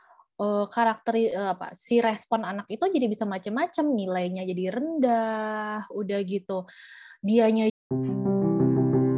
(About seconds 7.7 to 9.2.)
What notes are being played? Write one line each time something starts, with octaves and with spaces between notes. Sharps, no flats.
C3
G3
G3
E3
C3
C3
C3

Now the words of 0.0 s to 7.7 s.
uh, karakter uh, apa si respon anak itu jadi bisa macam-macam nilainya jadi rendah udah gitu. Dianya